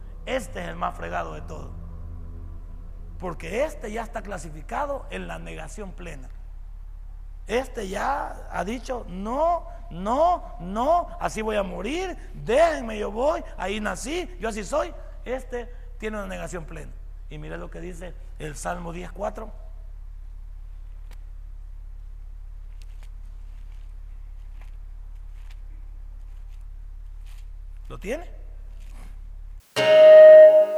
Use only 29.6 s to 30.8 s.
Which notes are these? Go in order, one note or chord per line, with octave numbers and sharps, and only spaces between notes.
F#3 G#3 D#4